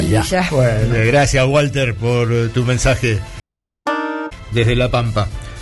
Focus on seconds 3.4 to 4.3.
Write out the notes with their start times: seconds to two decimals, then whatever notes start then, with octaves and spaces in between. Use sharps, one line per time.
3.87 D4 D#4 A#4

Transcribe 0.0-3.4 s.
Bolilla. Bueno, gracias Walter por eh, tu mensaje